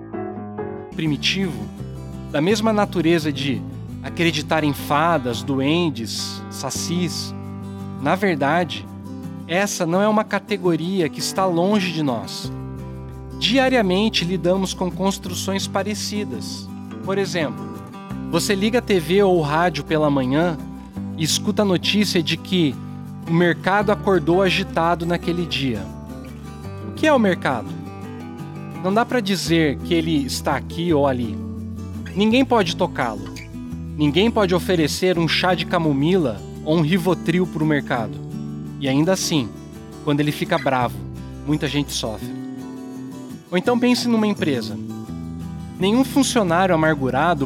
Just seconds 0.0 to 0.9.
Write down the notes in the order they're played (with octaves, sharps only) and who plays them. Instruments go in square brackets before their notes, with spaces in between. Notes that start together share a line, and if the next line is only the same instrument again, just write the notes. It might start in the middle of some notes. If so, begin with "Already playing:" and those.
Already playing: [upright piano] A1
G#2 E4 F#4
G#2
F#1 F#4 G#4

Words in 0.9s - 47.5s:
primitivo, da mesma natureza de acreditar em fadas, duendes, sacis, na verdade, essa não é uma categoria que está longe de nós. Diariamente lidamos com construções parecidas. Por exemplo, você liga a TV ou o rádio pela manhã e escuta a notícia de que o mercado acordou agitado naquele dia. O que é o mercado? Não dá para dizer que ele está aqui ou ali. Ninguém pode tocá-lo. Ninguém pode oferecer um chá de camomila ou um rivotril para o mercado. E ainda assim, quando ele fica bravo, muita gente sofre. Ou então pense numa empresa. Nenhum funcionário amargurado